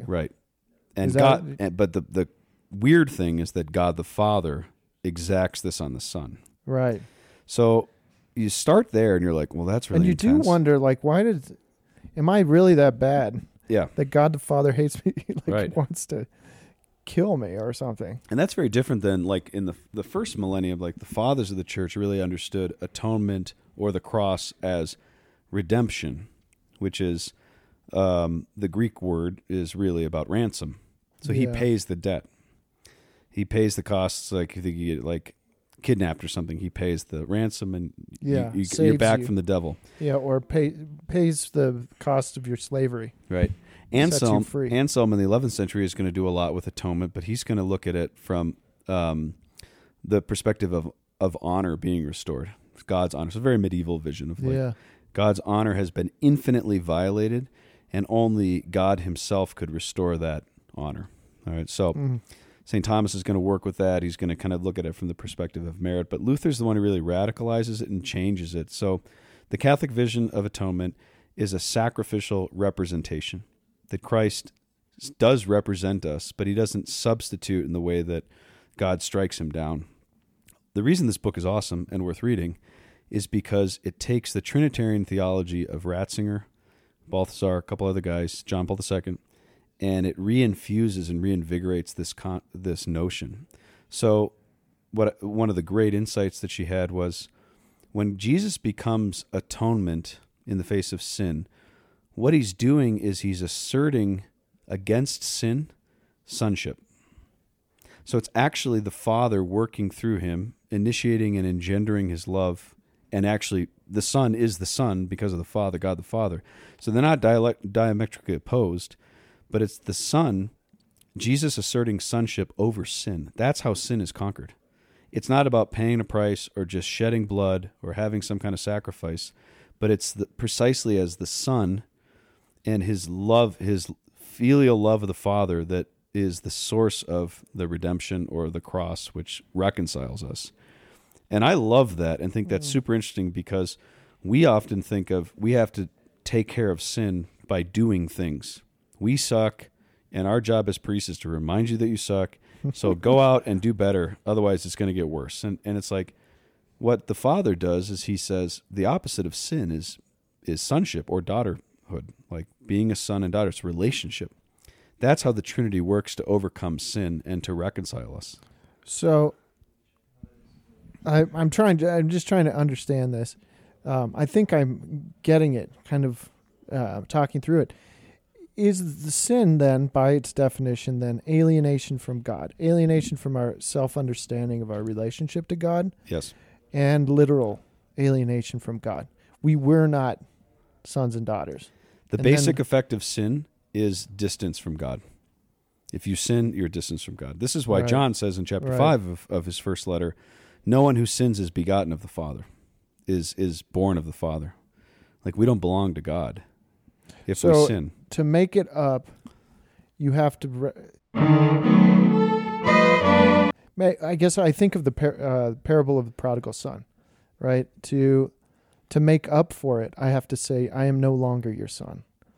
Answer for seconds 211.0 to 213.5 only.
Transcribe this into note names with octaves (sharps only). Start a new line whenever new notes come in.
D3 D#3
D#3 F#3 A3 B3 C4
A4
F3 G3 A3 B4 C5 D#5
F#2 G#3 A#3 D4 B4 D5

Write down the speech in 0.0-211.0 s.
Right. And Is that- God, and, but the the weird thing is that God the Father exacts this on the Son. Right. So you start there, and you're like, well, that's really and you intense. do wonder, like, why did? Am I really that bad yeah, that God the Father hates me? like Right. wants to kill me or something? and that's very different than like in the the first millennium. Like the fathers of the church really understood atonement or the cross as redemption, which is um, the Greek word is really about ransom. So he pays the debt. He pays the costs. Like you think you get like kidnapped or something, he pays the ransom, and Yeah, you, you, you're back you. from the devil. Yeah, or pay, pays the cost of your slavery. Right. Anselm. Anselm in the 11th century is going to do a lot with atonement, but he's going to look at it from um, the perspective of, of honor being restored. God's honor. It's a very medieval vision of like Yeah. God's honor has been infinitely violated, and only God Himself could restore that honor. All right. So Mm-hmm. St. Thomas is going to work with that. He's going to kind of look at it from the perspective of merit. But Luther's the one who really radicalizes it and changes it. So the Catholic vision of atonement is a sacrificial representation. That Christ does represent us, but he doesn't substitute in the way that God strikes him down. The reason this book is awesome and worth reading is because it takes the Trinitarian theology of Ratzinger, Balthasar, a couple other guys, John Paul II, and it reinfuses and reinvigorates this con- this notion. So, what one of the great insights that she had was when Jesus becomes atonement in the face of sin, what he's doing is he's asserting against sin sonship. So it's actually the Father working through him, initiating and engendering his love, and actually the Son is the Son because of the Father, God the Father. So they're not dialect- diametrically opposed, but it's the Son, Jesus asserting sonship over sin. That's how sin is conquered. It's not about paying a price or just shedding blood or having some kind of sacrifice, but it's the, precisely as the Son and his love, his filial love of the Father that is the source of the redemption or the cross, which reconciles us. And I love that and think that's mm. super interesting because we often think of we have to take care of sin by doing things. We suck, and our job as priests is to remind you that you suck. So go out and do better. Otherwise, it's going to get worse. And and it's like what the Father does is He says the opposite of sin is is sonship or daughterhood, like being a son and daughter. It's relationship. That's how the Trinity works to overcome sin and to reconcile us. So I, I'm trying to. I'm just trying to understand this. Um, I think I'm getting it. Kind of uh, talking through it. Is the sin then, by its definition, then alienation from God, alienation from our self-understanding of our relationship to God, Yes. and literal alienation from God? We were not sons and daughters. The And basic then- effect of sin is distance from God. If you sin, you're distance from God. This is why Right. John says in chapter Right. five of, of his first letter, "No one who sins is begotten of the Father, is is born of the Father." Like we don't belong to God if we So- sin. to make it up, you have to.